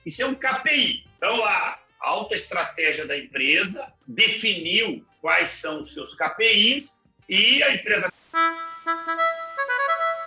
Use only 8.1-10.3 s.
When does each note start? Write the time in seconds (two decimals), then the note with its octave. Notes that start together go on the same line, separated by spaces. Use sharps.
8.35 E4
8.87 E4
9.08 E4
9.18 E5
9.58 C#5
9.69 B4
9.79 C#5
9.88 E5
10.00 E5